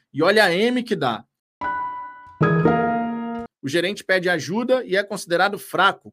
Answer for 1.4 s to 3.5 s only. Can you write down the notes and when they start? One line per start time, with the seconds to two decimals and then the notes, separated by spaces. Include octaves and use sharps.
1.61 B5 F#6
2.41 E3 G#3 A#4 D#6 G#6
2.63 A#3 A#4 F5